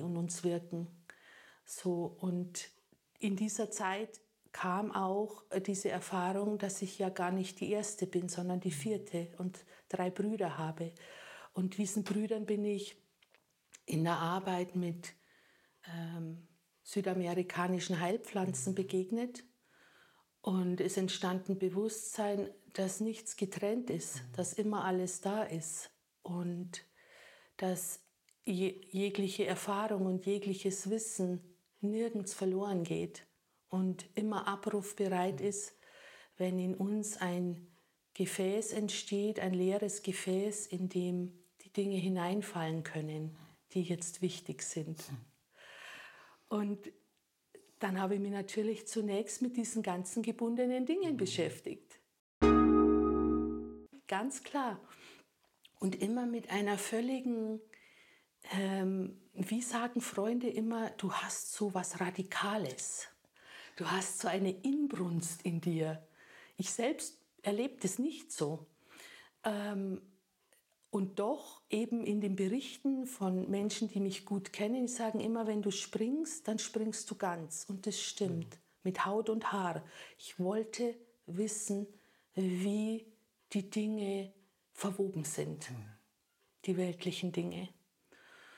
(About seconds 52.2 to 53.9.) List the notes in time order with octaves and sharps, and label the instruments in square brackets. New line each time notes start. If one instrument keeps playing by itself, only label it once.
[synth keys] C#2 A#3 D#4 F#4 G#4 D#6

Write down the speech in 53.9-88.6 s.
Ganz klar. Und immer mit einer völligen, ähm, wie sagen Freunde immer, du hast so was Radikales. Du hast so eine Inbrunst in dir. ich selbst erlebe das nicht so. Ähm, und doch eben in den Berichten von Menschen, die mich gut kennen, die sagen immer, wenn du springst, dann springst du ganz. Und das stimmt, mit Haut und Haar. Ich wollte wissen, wie die Dinge verwoben sind, die weltlichen Dinge.